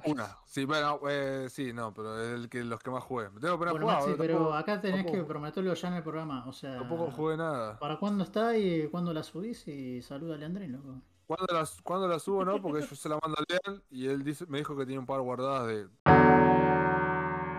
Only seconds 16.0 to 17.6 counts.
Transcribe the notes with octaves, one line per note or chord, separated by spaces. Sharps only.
E2 D3 F#3